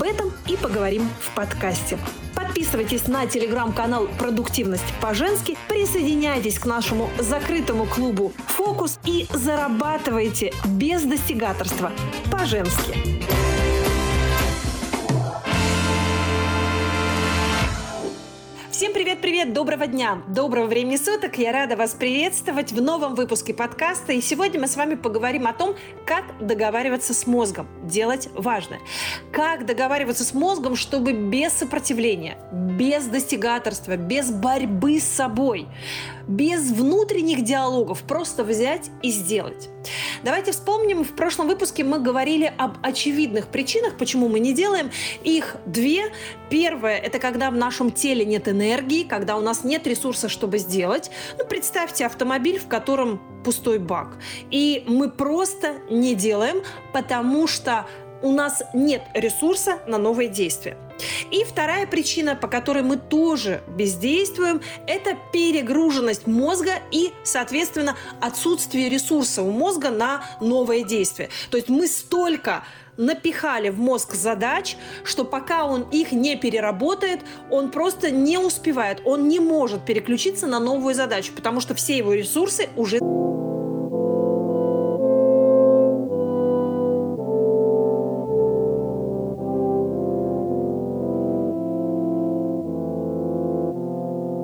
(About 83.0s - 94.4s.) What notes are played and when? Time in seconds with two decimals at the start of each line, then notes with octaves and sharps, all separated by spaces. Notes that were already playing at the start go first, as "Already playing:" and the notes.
Already playing: C3 E3 A3 C4 F4
83.34 A4
83.88 A2 F3 A3 C4 B4
84.44 B4
84.97 B2 A3 C4 C5
86.06 G2 E3 B3 B4
87.16 C3 G3 B3 A4
88.26 D2 C3 G3
89.35 E2 C3 G3 C4 G4
89.90 F4
90.44 F2 C3 G3 B3
90.98 E4
91.53 A2 F3 C4
92.61 F2 E3 A3 C4
93.16 F4
93.71 C3 F3 B3